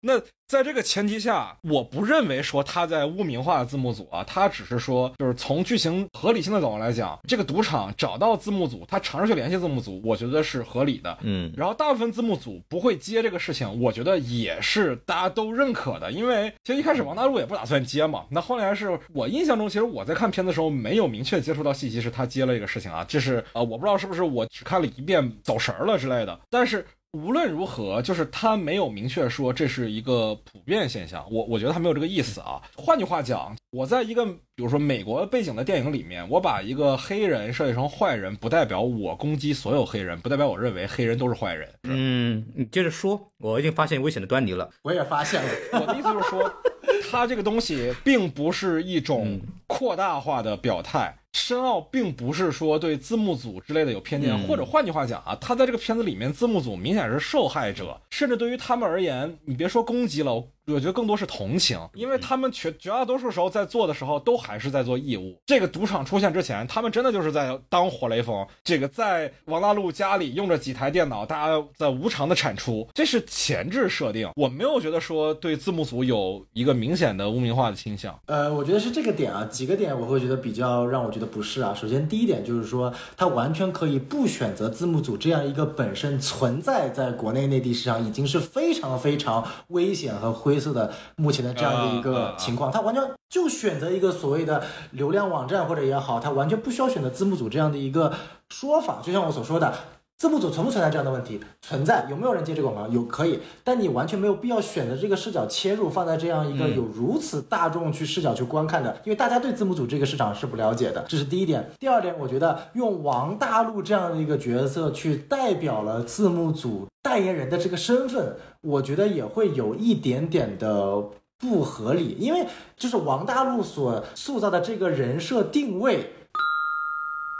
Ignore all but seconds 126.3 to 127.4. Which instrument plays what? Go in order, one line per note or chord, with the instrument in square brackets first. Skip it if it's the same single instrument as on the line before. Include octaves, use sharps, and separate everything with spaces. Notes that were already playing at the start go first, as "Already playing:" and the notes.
[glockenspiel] D#6 F6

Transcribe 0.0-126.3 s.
那在这个前提下，我不认为说他在污名化字幕组啊，他只是说，就是从剧情合理性的角度来讲，这个赌场找到字幕组，他尝试去联系字幕组，我觉得是合理的。嗯，然后大部分字幕组不会接这个事情，我觉得也是大家都认可的，因为其实一开始王大陆也不打算接嘛。那后来是我印象中，其实我在看片子的时候没有明确接触到信息是他接了这个事情啊，这是呃我不知道是不是我只看了一遍走神儿了之类的，但是。无论如何，就是他没有明确说这是一个普遍现象，我我觉得他没有这个意思啊。换句话讲，我在一个比如说美国背景的电影里面，我把一个黑人设计成坏人，不代表我攻击所有黑人，不代表我认为黑人都是坏人。嗯，你接着说，我已经发现危险的端倪了。我也发现了，我的意思就是说，它这个东西并不是一种扩大化的表态。申奥并不是说对字幕组之类的有偏见，或者换句话讲啊，他在这个片子里面，字幕组明显是受害者，甚至对于他们而言，你别说攻击了。我觉得更多是同情，因为他们绝绝大多数时候在做的时候都还是在做义务。这个赌场出现之前，他们真的就是在当活雷锋。这个在王大陆家里用着几台电脑，大家在无偿的产出，这是前置设定。我没有觉得说对字幕组有一个明显的污名化的倾向。呃，我觉得是这个点啊，几个点我会觉得比较让我觉得不是啊。首先第一点就是说，他完全可以不选择字幕组这样一个本身存在在国内内地市场已经是非常非常危险和灰。灰色的目前的这样的一个情况，他完全就选择一个所谓的流量网站或者也好，他完全不需要选择字幕组这样的一个说法。就像我所说的，字幕组存不存在这样的问题？存在，有没有人接这个广告？有，可以，但你完全没有必要选择这个视角切入，放在这样一个有如此大众去视角去观看的，因为大家对字幕组这个市场是不了解的，这是第一点。第二点，我觉得用王大陆这样的一个角色去代表了字幕组。代言人的这个身份，我觉得也会有一点点的不合理，因为就是王大陆所塑造的这个人设定位。